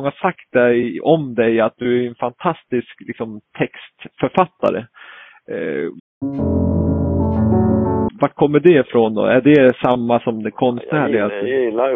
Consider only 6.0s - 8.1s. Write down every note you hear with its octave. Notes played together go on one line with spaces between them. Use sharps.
C#3
F1
F2
E3
C#3
F1
A3
A2
F#3
C#4
A3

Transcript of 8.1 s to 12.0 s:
vart kommer det ifrån då? Är det samma som det Jag konstnärliga? gillar, jag gillar